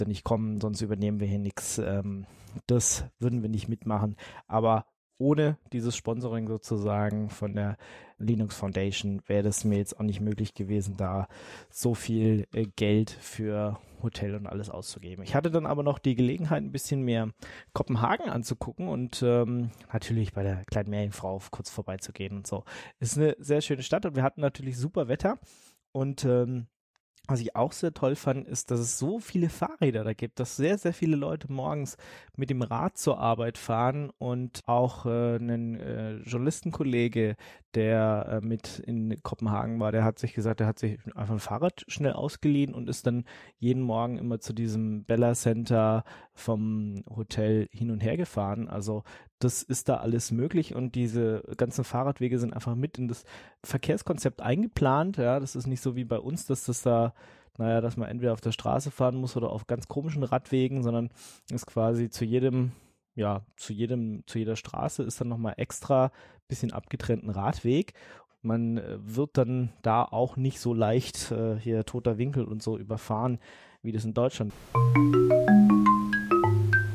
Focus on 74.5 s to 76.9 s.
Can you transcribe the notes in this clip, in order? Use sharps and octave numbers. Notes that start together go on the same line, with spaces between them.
B2
D4
F#4
D#5
G#3
D#4
C6
G#6
F4
G#2
G6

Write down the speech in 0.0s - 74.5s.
ihr nicht kommen, sonst übernehmen wir hier nichts. Ähm, das würden wir nicht mitmachen. Aber ohne dieses Sponsoring sozusagen von der Linux Foundation wäre das mir jetzt auch nicht möglich gewesen, da so viel äh, Geld für Hotel und alles auszugeben. Ich hatte dann aber noch die Gelegenheit, ein bisschen mehr Kopenhagen anzugucken und ähm, natürlich bei der kleinen Meerjungfrau kurz vorbeizugehen und so. Ist eine sehr schöne Stadt und wir hatten natürlich super Wetter und ähm, was ich auch sehr toll fand, ist, dass es so viele Fahrräder da gibt, dass sehr, sehr viele Leute morgens mit dem Rad zur Arbeit fahren und auch äh, ein äh, Journalistenkollege, der äh, mit in Kopenhagen war, der hat sich gesagt, der hat sich einfach ein Fahrrad schnell ausgeliehen und ist dann jeden Morgen immer zu diesem Bella Center vom Hotel hin und her gefahren. Also das ist da alles möglich und diese ganzen Fahrradwege sind einfach mit in das Verkehrskonzept eingeplant. Ja, das ist nicht so wie bei uns, dass das da, naja, dass man entweder auf der Straße fahren muss oder auf ganz komischen Radwegen, sondern ist quasi zu jedem, ja, zu jedem, zu jeder Straße ist dann nochmal extra bisschen abgetrennten Radweg man äh, wird dann da auch nicht so leicht äh, hier toter Winkel und so überfahren, wie das in Deutschland